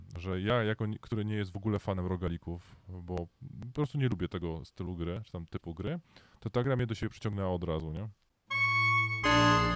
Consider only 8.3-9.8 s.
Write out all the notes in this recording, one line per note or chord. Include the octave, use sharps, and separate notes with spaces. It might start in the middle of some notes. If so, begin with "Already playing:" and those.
A2 C#6
A#1 D4 G#4 C6